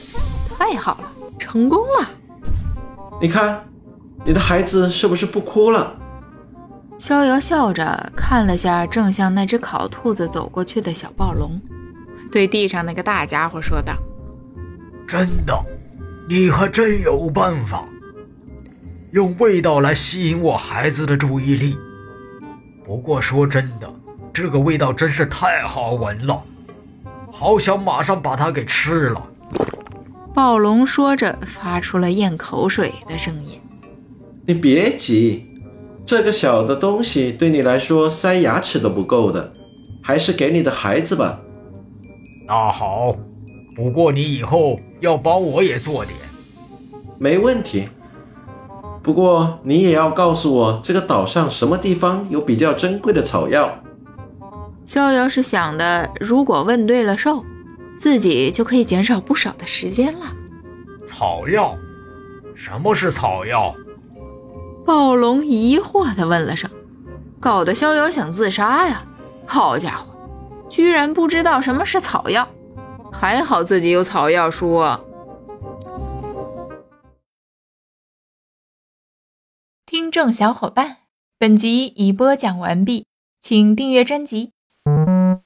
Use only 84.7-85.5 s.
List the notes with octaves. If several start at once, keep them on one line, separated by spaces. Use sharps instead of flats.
D3
D#3
F#3